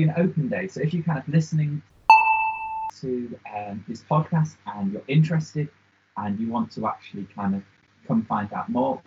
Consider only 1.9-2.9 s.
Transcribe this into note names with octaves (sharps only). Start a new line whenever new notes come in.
A5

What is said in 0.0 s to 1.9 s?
an open day? So if you're kind of listening